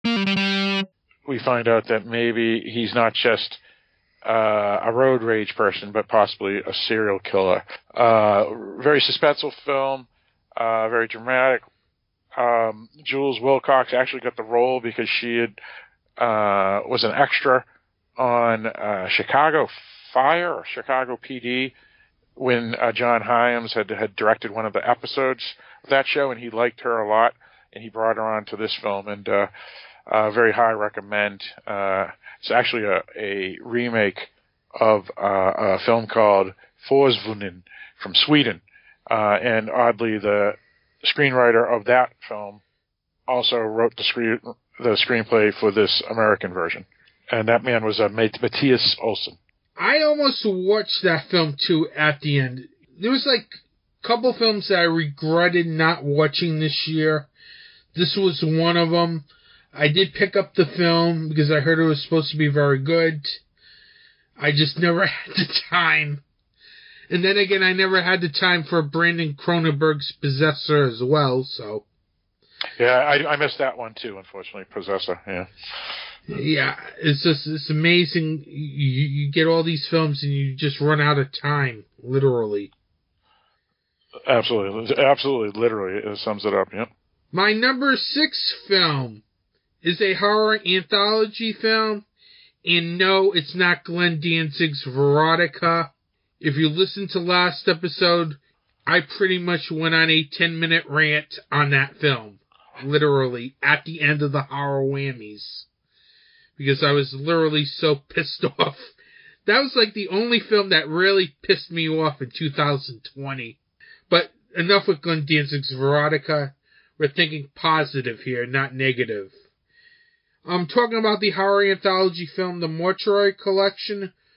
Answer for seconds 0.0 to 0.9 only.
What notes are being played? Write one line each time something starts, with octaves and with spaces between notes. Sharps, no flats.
A#3
G3
G3
G3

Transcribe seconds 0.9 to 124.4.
we find out that maybe he's not just uh, a road rage person, but possibly a serial killer. Uh, very suspenseful film, uh, very dramatic. Um, Jules Willcox actually got the role because she had uh, was an extra on uh, Chicago Fire or Chicago PD when uh, John Hyams had had directed one of the episodes of that show, and he liked her a lot, and he brought her on to this film, and uh, uh, very high recommend. It's actually a, a remake of a film called Forsvunnen from Sweden, uh, and oddly, the screenwriter of that film also wrote the screen the screenplay for this American version, and that man was uh, Mattias Olsson. I almost watched that film too at the end. There was like a couple films that I regretted not watching this year. This was one of them. I did pick up the film because I heard it was supposed to be very good. I just never had the time. And then again, I never had the time for Brandon Cronenberg's Possessor as well, so. Yeah, I, I missed that one too, unfortunately. Possessor, yeah. Yeah, it's just, it's amazing. You, you get all these films and you just run out of time, literally. Absolutely, absolutely, literally, it sums it up. Yep. My number six film is a horror anthology film, and no, it's not Glenn Danzig's Verotika. If you listen to last episode, I pretty much went on a 10 minute rant on that film. literally, at the end of the horror whammies. Because I was literally so pissed off. That was like the only film that really pissed me off in 2020. But enough with Glenn Danzig's Verotika. We're thinking positive here, not negative. I'm talking about the horror anthology film The Mortuary Collection,